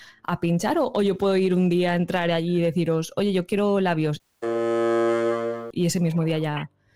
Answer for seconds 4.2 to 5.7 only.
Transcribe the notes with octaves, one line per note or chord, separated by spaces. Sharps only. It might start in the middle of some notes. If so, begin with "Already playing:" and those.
A#2